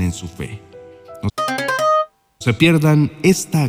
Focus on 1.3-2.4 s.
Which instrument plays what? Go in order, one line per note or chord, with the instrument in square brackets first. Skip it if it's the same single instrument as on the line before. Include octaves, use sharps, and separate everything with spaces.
[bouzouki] D#5
C4
C#4
C5
D#5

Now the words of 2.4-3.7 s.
se pierdan esta